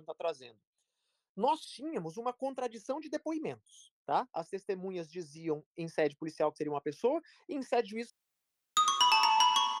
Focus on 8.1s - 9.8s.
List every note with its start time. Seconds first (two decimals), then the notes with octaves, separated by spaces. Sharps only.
8.77 D#6
8.88 C#6
9.01 B5
9.12 A5
9.23 A#5
9.40 B5
9.56 C#6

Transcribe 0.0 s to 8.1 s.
está trazendo. Nós tínhamos uma contradição de depoimentos, tá? As testemunhas diziam em sede policial que seria uma pessoa, e em sede de juízo